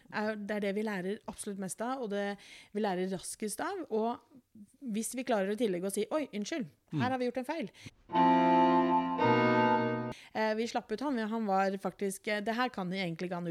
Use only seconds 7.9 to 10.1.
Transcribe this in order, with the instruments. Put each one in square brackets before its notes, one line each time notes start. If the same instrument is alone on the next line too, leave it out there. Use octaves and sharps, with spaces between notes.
[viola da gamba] F3 C4 [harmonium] E4 F4 [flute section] A5
[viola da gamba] B2 A#3 D#4 [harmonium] A#4 B4